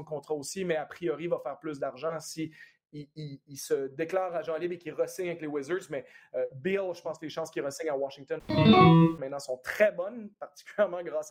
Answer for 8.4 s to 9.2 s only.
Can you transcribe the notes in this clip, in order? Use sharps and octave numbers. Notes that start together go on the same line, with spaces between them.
D#4
D#3
A3
F#4
E3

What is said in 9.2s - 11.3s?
maintenant sont très bonnes, particulièrement grâce